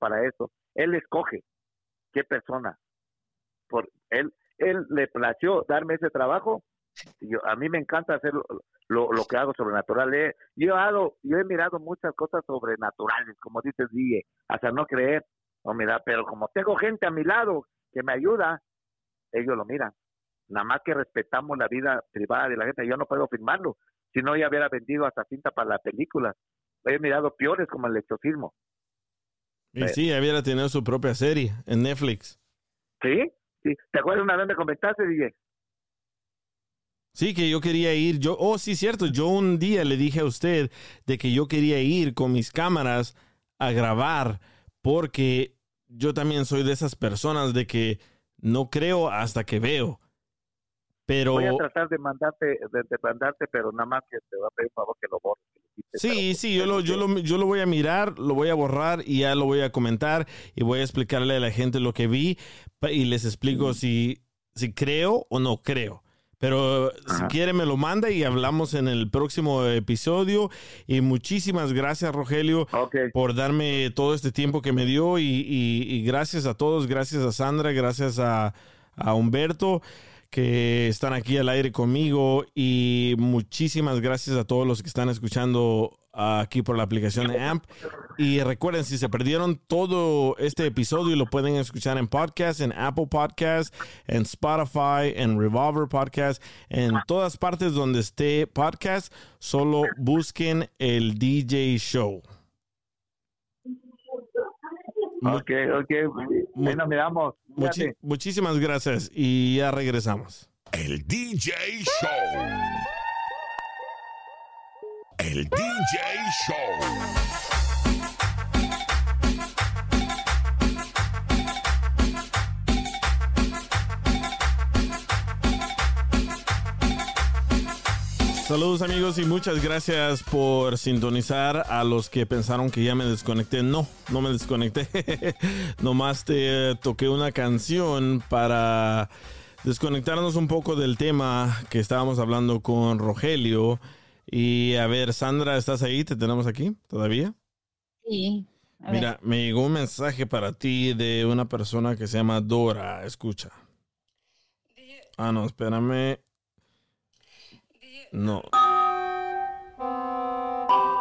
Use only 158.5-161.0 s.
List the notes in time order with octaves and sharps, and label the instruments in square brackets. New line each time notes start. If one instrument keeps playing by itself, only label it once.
[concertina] F#4 G5 [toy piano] D#6
[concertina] B3 C4
[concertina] G4 C5 [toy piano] B5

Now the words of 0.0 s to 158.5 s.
para eso. Él escoge qué persona. Por él, él le plació darme ese trabajo. Yo, a mí me encanta hacer lo, lo, lo que hago sobrenatural. Eh, Yo, hago, yo he mirado muchas cosas sobrenaturales, como dices, Guille, hasta no creer. No, mira, pero como tengo gente a mi lado que me ayuda, ellos lo miran. Nada más que respetamos la vida privada de la gente. Yo no puedo firmarlo. Si no, ya hubiera vendido hasta cinta para la película. He mirado peores como el exorcismo. Y sí, hubiera tenido su propia serie en Netflix. ¿Sí? sí. ¿Te acuerdas una vez me comentaste, DJ? Sí, que yo quería ir. Yo, oh, sí, cierto. Yo un día le dije a usted de que yo quería ir con mis cámaras a grabar porque yo también soy de esas personas de que no creo hasta que veo. Pero Voy a tratar de mandarte, de, de mandarte, pero nada más que te va a pedir por favor que lo borres. sí, sí, yo lo, yo, lo, yo lo voy a mirar, lo voy a borrar y ya lo voy a comentar y voy a explicarle a la gente lo que vi y les explico si, si creo o no creo. Pero si quiere me lo manda y hablamos en el próximo episodio. Y muchísimas gracias, Rogelio, por darme todo este tiempo que me dio. Y, y- y gracias a todos, gracias a Sandra, gracias a, a Humberto que están aquí al aire conmigo. Y muchísimas gracias a todos los que están escuchando aquí por la aplicación de AMP. Y recuerden, si se perdieron todo este episodio, lo pueden escuchar en podcast, en Apple Podcast, en Spotify, en Revolver Podcast, en todas partes donde esté podcast, solo busquen el DJ Show. Ok, ok. Bueno, miramos. Muchi- muchísimas gracias y ya regresamos. El DJ Show. El DJ Show. Saludos amigos y muchas gracias por sintonizar a los que pensaron que ya me desconecté. No, no me desconecté. Nomás te toqué una canción para desconectarnos un poco del tema que estábamos hablando con Rogelio. Y a ver, Sandra, ¿estás ahí? ¿Te tenemos aquí todavía? Sí. A ver. Mira, me llegó un mensaje para ti de una persona que se llama Dora. Escucha. Ah, no, espérame. No,